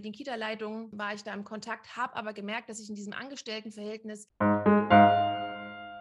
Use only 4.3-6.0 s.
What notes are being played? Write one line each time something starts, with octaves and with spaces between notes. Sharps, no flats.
G#2
G#3
G#2 F5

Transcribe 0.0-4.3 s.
den Kita-Leitungen war ich da im Kontakt, habe aber gemerkt, dass ich in diesem Angestelltenverhältnis